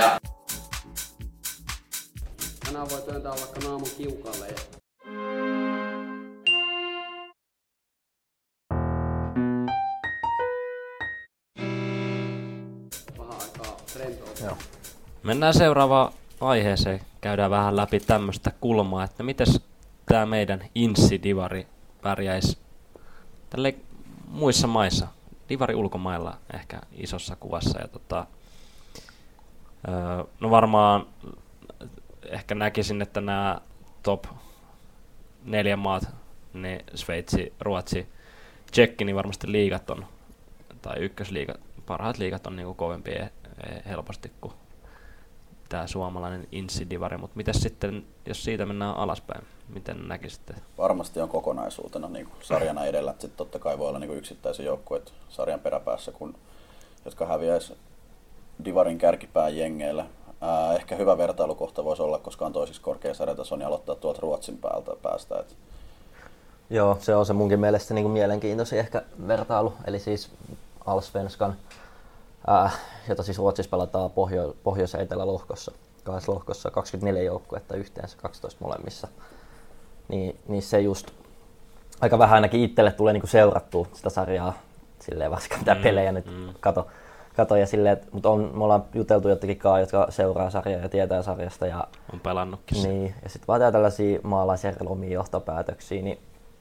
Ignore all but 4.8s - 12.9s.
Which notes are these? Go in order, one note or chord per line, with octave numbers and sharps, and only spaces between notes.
G#3 C4 C5
F4 F7
E1
B2
G5
A#6
A#5
B4
A#6
B2 G3 E4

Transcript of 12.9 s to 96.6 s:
vähän aikaa rentoutua. Joo. Mennään seuraavaan aiheeseen. Käydään vähän läpi tämmöistä kulmaa, että mites tämä meidän Inssi-divari pärjäisi tälle muissa maissa. Divari ulkomailla ehkä isossa kuvassa. Ja tota, no varmaan ehkä näkisin, että nämä top neljä maat, ne Sveitsi, Ruotsi, Tsekki, niin varmasti liigat on, tai ykkösliigat, parhaat liigat on niinku kovempia helposti kuin tämä suomalainen insidivari, mutta miten sitten, jos siitä mennään alaspäin, miten näkisitte? Varmasti on kokonaisuutena niin kuin sarjana edellä. Sitten totta kai voi olla niin kuin yksittäisiä joukkueita sarjan peräpäässä, kun, jotka häviäisi Divarin kärkipään jengeille. Ää, ehkä hyvä vertailukohta voisi olla, koska on toisiksi korkea sarjataso, niin aloittaa tuolta Ruotsin päältä päästä. Et Joo, se on se munkin mielestä niin kuin mielenkiintoisin ehkä vertailu. Eli siis Allsvenskan, ää, jota siis Ruotsissa pelataan pohjo- pohjois- ja etelälohkossa. Kahdessa lohkossa 24 joukkuetta yhteensä, 12 molemmissa. Niin, niin se just aika vähän ainakin itselle tulee niinku seurattua sitä sarjaa silleen varsinkaan mitä Mm, pelejä nyt mm. kato, kato ja silleen, että, mutta on, me ollaan juteltu jotenkin kaa, jotka seuraa sarjaa ja tietää sarjasta ja On pelannutkin niin, ja sitten vaan tää tällaisia maalaisjärjellä omia johtopäätöksiä, niin